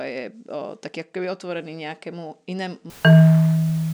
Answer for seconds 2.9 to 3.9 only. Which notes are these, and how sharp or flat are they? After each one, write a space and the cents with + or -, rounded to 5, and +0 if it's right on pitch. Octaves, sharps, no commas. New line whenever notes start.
E3 -45